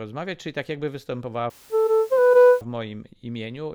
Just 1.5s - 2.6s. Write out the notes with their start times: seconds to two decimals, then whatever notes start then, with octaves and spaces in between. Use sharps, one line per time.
1.73 A4
1.88 A4
2.12 C5
2.19 B4
2.35 B4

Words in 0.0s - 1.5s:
rozmawiać, czyli tak jakby występowała